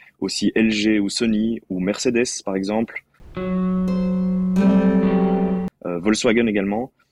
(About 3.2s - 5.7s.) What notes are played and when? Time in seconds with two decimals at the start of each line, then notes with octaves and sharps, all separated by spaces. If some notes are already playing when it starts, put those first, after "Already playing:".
3.37 F#3
3.88 C5
4.56 G3 A3 C4
5.03 F#3 B3 G4